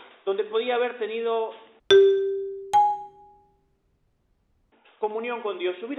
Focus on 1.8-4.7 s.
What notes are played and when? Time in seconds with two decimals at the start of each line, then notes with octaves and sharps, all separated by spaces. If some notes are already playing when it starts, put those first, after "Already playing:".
1.90 G4
2.73 G#5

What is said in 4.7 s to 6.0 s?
comunión con Dios. Subir